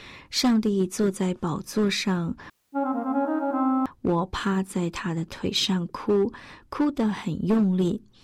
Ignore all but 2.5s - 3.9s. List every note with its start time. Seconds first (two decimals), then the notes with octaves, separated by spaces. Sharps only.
2.75 C#4
2.84 C4
2.94 A#3
3.04 C4
3.13 C#4
3.26 D#4
3.40 C#4
3.52 C4